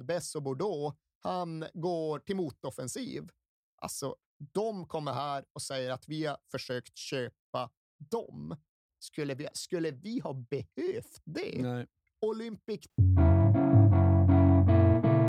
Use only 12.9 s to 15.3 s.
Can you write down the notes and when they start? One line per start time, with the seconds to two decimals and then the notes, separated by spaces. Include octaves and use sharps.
12.98 F#2
13.17 E2 C#3 F#3 C#4 E4
13.30 F#2
13.42 G#2
13.54 C#3 F#3 C#4 E4
13.73 G#2
13.91 F#2 C#3 F#3 C#4 E4
14.28 C#3 F#3 C#4 E4
14.66 A#2 A#3 E4
15.03 A#2 C#3 A#3 E4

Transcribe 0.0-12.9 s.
Bess och Bordeaux. Han går till motoffensiv. Alltså, de kommer här och säger att vi har försökt köpa dem. Skulle vi, skulle vi ha behövt det? Nej. Olympique